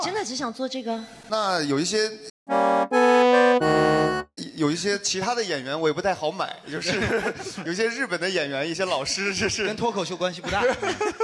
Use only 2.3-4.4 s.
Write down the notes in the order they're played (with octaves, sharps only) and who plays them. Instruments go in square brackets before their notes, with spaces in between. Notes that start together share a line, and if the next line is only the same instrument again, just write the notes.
[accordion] G3 A#3 C#4
[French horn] B3 [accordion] A4 G#5
[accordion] C5 D5
[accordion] D2 F#4 F#6 [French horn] D#3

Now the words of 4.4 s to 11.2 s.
有一些其他的演员我也不太好买，就是有一些日本的演员，一些老师，这是跟脱口秀关系不大。